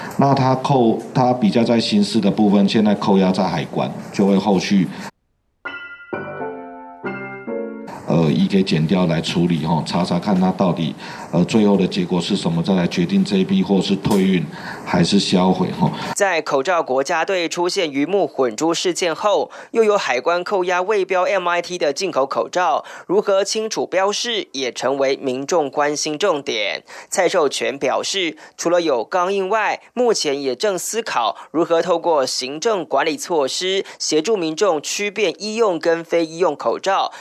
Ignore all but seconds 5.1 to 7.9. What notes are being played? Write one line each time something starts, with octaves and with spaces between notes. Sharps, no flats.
F6 B6 E7 F#7
G1 G2 E6 F#6 D7
C4 A4 F5
C3 G3 G4 F6 C7 E7
A3 C#4 F4 A#4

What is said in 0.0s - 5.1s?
那它扣它比较在刑事的部分，现在扣押在海关，就会后续。